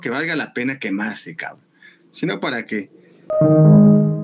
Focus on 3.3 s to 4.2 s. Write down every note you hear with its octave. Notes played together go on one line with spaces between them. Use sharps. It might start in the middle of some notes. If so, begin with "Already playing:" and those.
Already playing: D#5
D#3
G#3